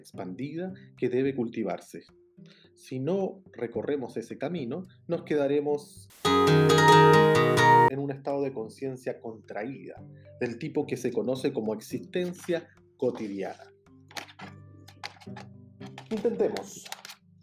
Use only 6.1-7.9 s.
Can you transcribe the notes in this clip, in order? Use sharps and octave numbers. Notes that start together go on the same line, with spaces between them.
F#2 G#4
D#3
D#3 G#4
A#4
D#3 G#4
G#3
B2
B2 A#4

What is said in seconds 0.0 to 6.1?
expandida que debe cultivarse. Si no recorremos ese camino, nos quedaremos